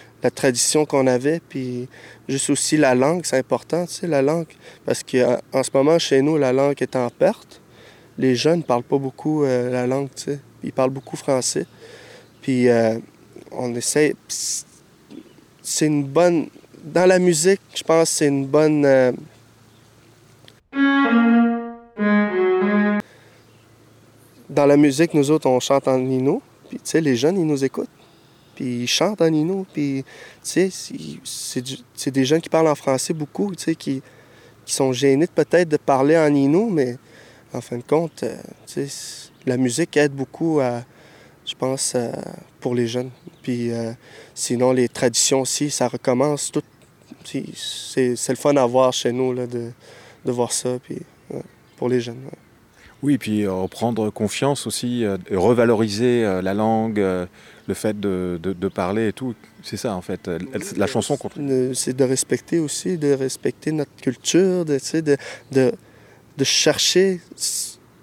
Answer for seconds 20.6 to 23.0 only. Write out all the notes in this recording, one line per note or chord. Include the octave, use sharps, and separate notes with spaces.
C#4
A#3
G#3
F#3
G#3